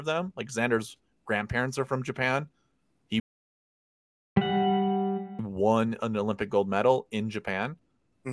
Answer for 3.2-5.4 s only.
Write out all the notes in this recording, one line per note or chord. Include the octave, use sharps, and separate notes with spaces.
G3 F#5